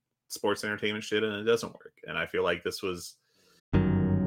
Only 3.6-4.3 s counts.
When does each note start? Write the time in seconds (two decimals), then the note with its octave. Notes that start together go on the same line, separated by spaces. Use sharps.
3.73 G1 F#2 D#3 F#3